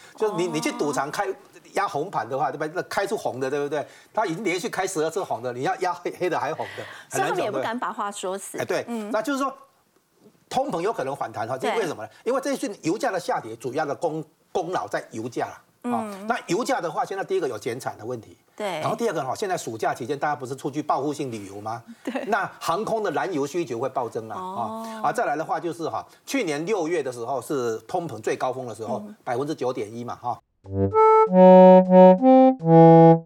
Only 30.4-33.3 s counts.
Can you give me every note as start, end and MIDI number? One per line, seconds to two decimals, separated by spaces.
30.67 30.85 43
30.94 31.23 69
31.29 31.78 54
31.88 32.11 54
32.21 32.49 60
32.62 33.12 52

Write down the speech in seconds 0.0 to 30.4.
就是你你去赌场开压红盘的话，对吧？那开出红的，对不对？他已经连续开十二次红的，你要压黑黑的还红的，所以他们也不敢把话说死。哎，对，那就是说。通膨有可能反弹哈，这为什么呢？因为这次油价的下跌，主要的功功劳在油价了。嗯，那油价的话，现在第一个有减产的问题。对。然后第二个哈，现在暑假期间大家不是出去报复性旅游吗？对。那航空的燃油需求会暴增啊。哦。啊，再来的话就是哈，去年六月的时候是通膨最高峰的时候，百分之九点一嘛哈。